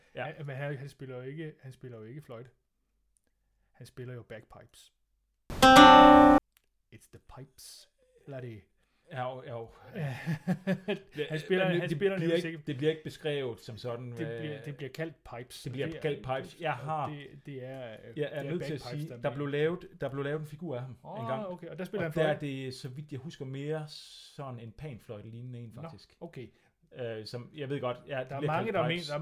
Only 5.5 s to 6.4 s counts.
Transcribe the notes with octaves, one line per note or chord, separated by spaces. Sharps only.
C4
F#3 D4